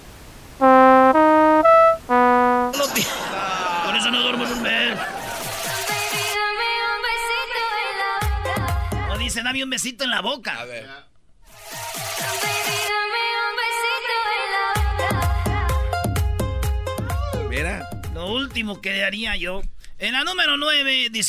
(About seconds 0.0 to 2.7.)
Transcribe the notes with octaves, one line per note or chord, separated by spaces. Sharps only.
C4
D#4
E5
B3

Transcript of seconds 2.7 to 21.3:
Con eso no duermo en un mes. O dice, dame un besito en la boca. A ver. Mira. Lo último que haría yo. En la número 9